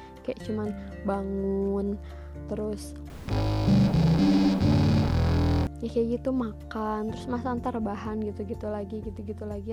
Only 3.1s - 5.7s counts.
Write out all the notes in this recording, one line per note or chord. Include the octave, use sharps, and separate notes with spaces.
D#1 G#1
D2 B2 G3
D2 C#3 E3
F#3 G3 C#4 D4
F#2 A2 D3
E1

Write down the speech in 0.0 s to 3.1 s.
Kayak cuman bangun terus